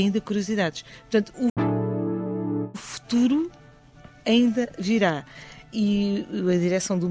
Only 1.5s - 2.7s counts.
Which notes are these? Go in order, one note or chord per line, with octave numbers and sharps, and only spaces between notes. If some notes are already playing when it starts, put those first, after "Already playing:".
A#2 F#3 D4 E4 G#4 A4